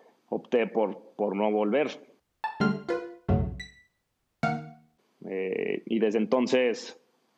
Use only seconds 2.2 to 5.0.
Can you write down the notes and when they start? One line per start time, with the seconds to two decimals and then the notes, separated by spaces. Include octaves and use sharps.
2.44 A5
2.60 D3 G3 A3 C6 F6
2.89 F4 B4
3.28 B1 F2 G#2 C#3 F#3 A3
3.60 B6
4.43 D#3 A#3 F5 F#5 C#7